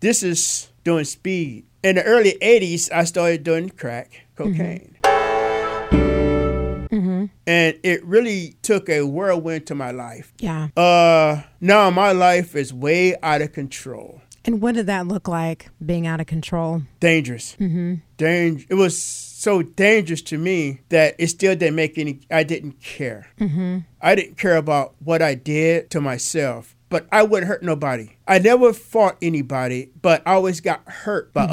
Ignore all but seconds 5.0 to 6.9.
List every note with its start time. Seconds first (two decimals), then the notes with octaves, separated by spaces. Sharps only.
5.04 A2 E3 G#4 A4 C#5 G5
5.92 C2 F#3 G3 D4 A4